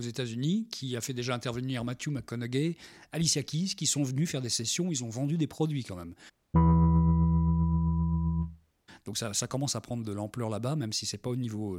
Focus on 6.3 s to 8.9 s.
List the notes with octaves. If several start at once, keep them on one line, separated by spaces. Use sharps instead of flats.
D#2 E3 B5